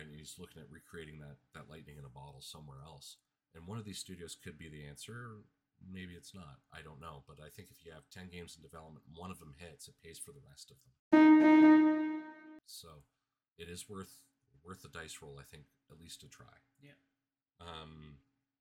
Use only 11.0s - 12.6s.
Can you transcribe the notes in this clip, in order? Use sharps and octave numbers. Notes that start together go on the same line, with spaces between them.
D#4
D#4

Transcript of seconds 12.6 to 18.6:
So it is worth worth the dice roll. I think at least to try. Yeah. Um,